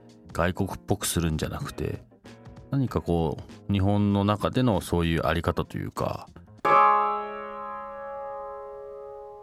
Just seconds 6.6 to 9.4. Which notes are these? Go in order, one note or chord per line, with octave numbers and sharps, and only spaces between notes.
G#3 C#5 E5 D6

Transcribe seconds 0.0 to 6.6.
外国っぽくするんじゃなくて、何かこう日本の中でのそういうあり方というか